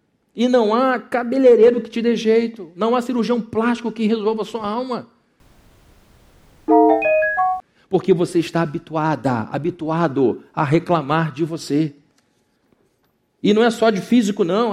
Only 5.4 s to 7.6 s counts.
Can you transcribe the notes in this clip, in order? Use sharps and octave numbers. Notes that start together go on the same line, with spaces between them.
D#4 A4 F5 A#5
E5 G5
D#5 D#7
G#6
F#5 C#6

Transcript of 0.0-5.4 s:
E não há cabeleireiro que te dê jeito, não há cirurgião plástico que resolva a sua alma